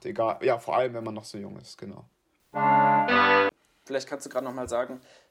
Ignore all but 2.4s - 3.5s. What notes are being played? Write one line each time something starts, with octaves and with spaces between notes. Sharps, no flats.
C#3 G#3 C#4 D4 D5 F5
G2 B3 B4 D5 F5